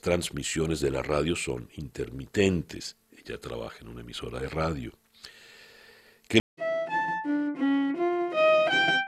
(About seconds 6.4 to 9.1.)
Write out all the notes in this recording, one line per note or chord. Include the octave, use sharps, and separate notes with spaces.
E5
A5
D4
C#4
F4
D#5
G5